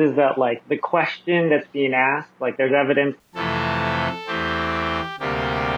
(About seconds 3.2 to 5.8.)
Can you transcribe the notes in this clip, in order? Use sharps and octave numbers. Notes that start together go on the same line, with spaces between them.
F2 C3 E3 A3 A4
E2 E3 A3 C4 G4
D2 C3 G3 A#3 G4